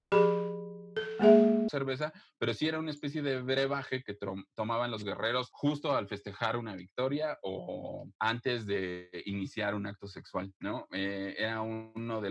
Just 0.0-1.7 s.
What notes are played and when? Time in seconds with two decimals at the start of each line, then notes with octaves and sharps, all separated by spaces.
0.12 F3 G4 G#4 B5
0.97 A4
1.19 G#3 A#3 G#4 E5